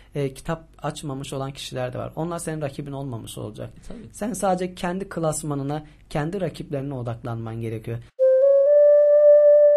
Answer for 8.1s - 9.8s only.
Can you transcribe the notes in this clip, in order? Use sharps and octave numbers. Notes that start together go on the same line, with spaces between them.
C5
C#5
D5